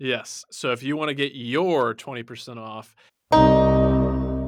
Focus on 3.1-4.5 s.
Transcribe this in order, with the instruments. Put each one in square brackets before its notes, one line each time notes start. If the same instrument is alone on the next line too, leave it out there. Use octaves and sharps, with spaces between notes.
[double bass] C2 [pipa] D#4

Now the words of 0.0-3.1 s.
Yes. So if you want to get your 20% off,